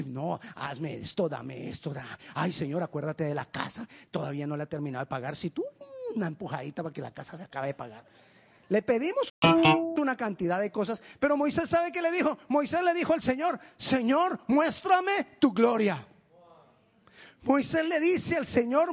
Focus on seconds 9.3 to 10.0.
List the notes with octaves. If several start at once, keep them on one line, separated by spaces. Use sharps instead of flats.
E3 E4
D#3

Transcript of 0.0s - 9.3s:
no, hazme esto, dame esto, da. ay Señor, acuérdate de la casa, todavía no la he terminado de pagar. Si tú una empujadita para que la casa se acabe de pagar. Le pedimos